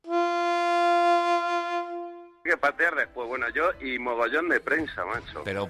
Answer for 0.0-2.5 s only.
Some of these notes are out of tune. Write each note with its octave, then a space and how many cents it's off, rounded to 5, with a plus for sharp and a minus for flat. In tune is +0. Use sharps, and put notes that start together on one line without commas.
F4 -15